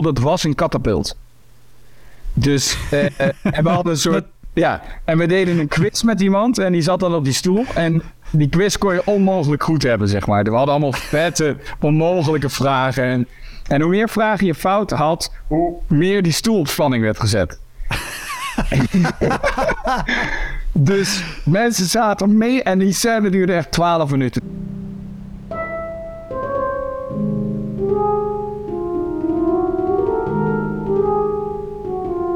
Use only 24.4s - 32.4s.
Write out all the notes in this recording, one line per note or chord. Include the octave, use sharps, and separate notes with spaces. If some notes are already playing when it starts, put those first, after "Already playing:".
Already playing: C3 E3 G3
E5
C5
C#5
C5
C3 D#3 G#3
G4
G#4
F4
D#4
E4
F4
E4
F#4
F#4
F#4
G4
A#4
A4
D#3 G#3 A#4
A4
G4
G#4
G4
F#4
F4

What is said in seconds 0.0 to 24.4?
dat was een katapult. Dus eh, eh, en we hadden een soort... Ja, en we deden een quiz met iemand en die zat dan op die stoel. En die quiz kon je onmogelijk goed hebben, zeg maar. We hadden allemaal vette, onmogelijke vragen. En, en hoe meer vragen je fout had, hoe meer die stoel op spanning werd gezet. Dus mensen zaten mee en die scène duurde echt 12 minuten.